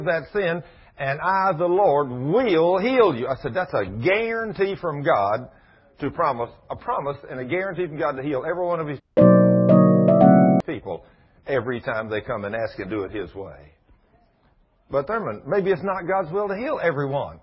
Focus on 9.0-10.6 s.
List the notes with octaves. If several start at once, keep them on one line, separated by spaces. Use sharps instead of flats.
B2 F#3 A#3 D#4 C5 D5
D3 F#3 A#3 D#4 C#5 D#5
D5 E5
C#3 F#3 A3 C4 E4 E5 F#5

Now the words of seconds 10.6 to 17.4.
people every time they come and ask and do it His way. But Thurman, maybe it's not God's will to heal everyone.